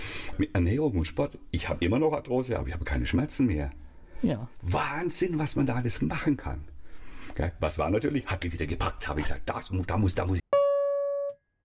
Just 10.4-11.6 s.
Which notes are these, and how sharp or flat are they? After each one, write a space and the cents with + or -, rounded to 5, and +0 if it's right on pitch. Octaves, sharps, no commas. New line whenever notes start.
C#5 +35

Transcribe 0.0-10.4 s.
Mit Ernährung und Sport. Ich habe immer noch Arthrose, aber ich habe keine Schmerzen mehr. Ja. Wahnsinn, was man da alles machen kann. Was war natürlich, hat mich wieder gepackt, habe ich gesagt, das, da muss, da muss